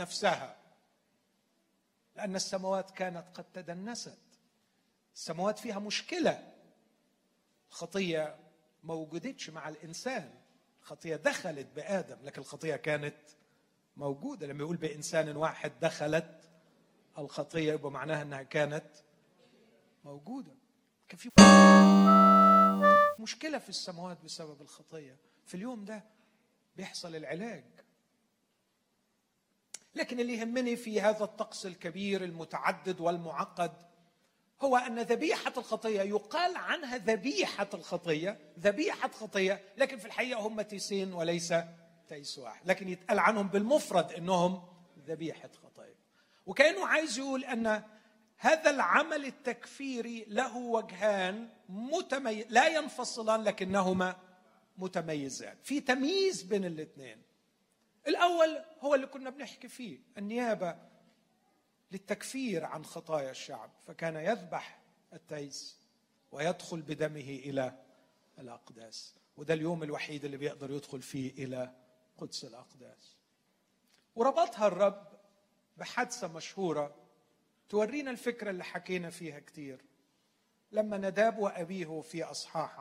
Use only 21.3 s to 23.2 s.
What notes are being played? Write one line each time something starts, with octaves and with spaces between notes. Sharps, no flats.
G2 G3 D#4 C#5
E5
D5